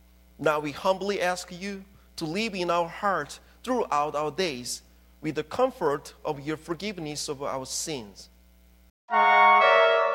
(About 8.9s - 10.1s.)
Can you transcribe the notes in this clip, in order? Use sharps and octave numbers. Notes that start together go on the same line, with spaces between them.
G#3 F5 F#5 A#5 C#6
A#4 C#5 D5 E5